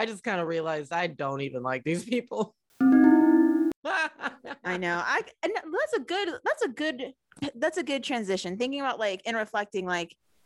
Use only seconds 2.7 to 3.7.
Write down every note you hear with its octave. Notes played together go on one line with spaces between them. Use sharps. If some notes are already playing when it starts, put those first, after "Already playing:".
C4
D#4
E4
D4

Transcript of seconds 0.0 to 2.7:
I just kind of realized I don't even like these people.